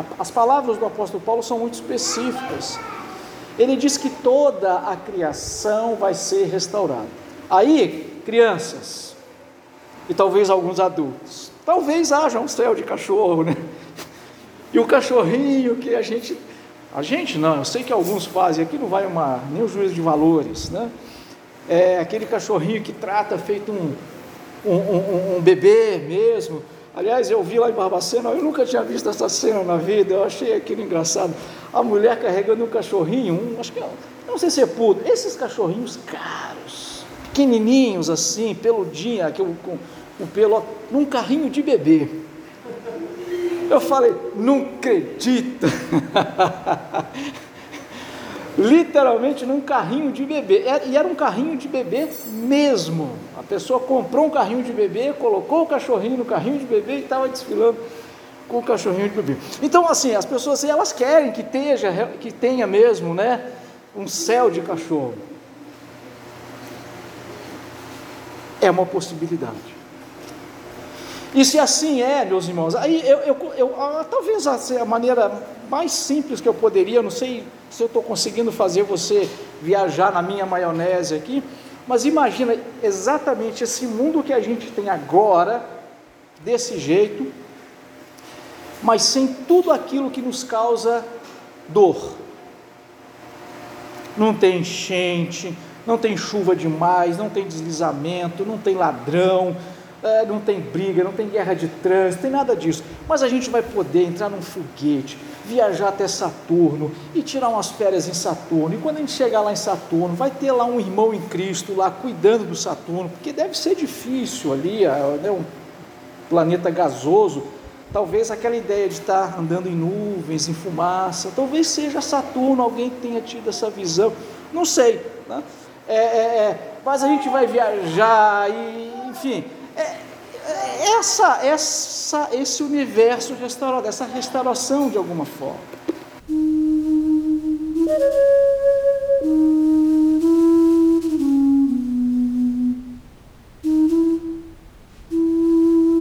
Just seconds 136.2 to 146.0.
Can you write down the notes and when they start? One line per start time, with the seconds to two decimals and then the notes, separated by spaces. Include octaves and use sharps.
136.28 D#4
137.74 E4
137.88 D#5
137.99 C#5
138.11 C#5
139.22 D#4
140.20 E4
141.01 E4
141.09 D#4
141.19 C#4
141.68 B3
143.64 D#4
143.88 E4
145.11 E4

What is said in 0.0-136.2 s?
as palavras do apóstolo Paulo são muito específicas. Ele diz que toda a criação vai ser restaurada. Aí, crianças, e talvez alguns adultos, talvez haja um céu de cachorro, né? E o cachorrinho que a gente, a gente não, eu sei que alguns fazem, aqui não vai uma, nem o juízo de valores, né? É aquele cachorrinho que trata feito um, um, um, um bebê mesmo, Aliás, eu vi lá em Barbacena, eu nunca tinha visto essa cena na vida, eu achei aquilo engraçado. A mulher carregando um cachorrinho, um, acho que não sei se é puto, esses cachorrinhos caros, pequenininhos assim, peludinho, com, com o pelo, num carrinho de bebê. Eu falei, não acredito. Literalmente num carrinho de bebê. E era um carrinho de bebê mesmo. A pessoa comprou um carrinho de bebê, colocou o cachorrinho no carrinho de bebê e estava desfilando com o cachorrinho de bebê. Então, assim, as pessoas assim, elas querem que tenha, que tenha mesmo, né, um céu de cachorro. É uma possibilidade. E se assim é, meus irmãos, aí eu, eu, eu ah, talvez a, maneira mais simples que eu poderia, não sei se eu estou conseguindo fazer você viajar na minha maionese aqui, mas imagina exatamente esse mundo que a gente tem agora, desse jeito, mas sem tudo aquilo que nos causa dor. Não tem enchente, não tem chuva demais, não tem deslizamento, não tem ladrão, é, não tem briga, não tem guerra de trânsito, tem nada disso. Mas a gente vai poder entrar num foguete, viajar até Saturno e tirar umas férias em Saturno. E quando a gente chegar lá em Saturno, vai ter lá um irmão em Cristo lá cuidando do Saturno, porque deve ser difícil ali, é, né, um planeta gasoso. Talvez aquela ideia de estar andando em nuvens, em fumaça, talvez seja Saturno, alguém tenha tido essa visão, não sei. Né? É, é, é, mas a gente vai viajar e, enfim, é, é, essa, essa, esse universo restaurado, essa restauração de alguma forma.